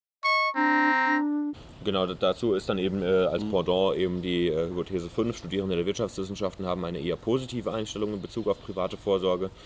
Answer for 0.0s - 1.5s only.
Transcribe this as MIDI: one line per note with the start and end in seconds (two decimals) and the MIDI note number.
0.24 0.50 75
0.24 0.50 85
0.56 1.18 60
0.56 0.90 62
0.56 1.20 82
1.06 1.49 62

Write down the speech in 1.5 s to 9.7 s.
Genau, dazu ist dann eben äh, als Pendant eben die äh, Hypothese 5, Studierende der Wirtschaftswissenschaften haben eine eher positive Einstellung in Bezug auf private Vorsorge,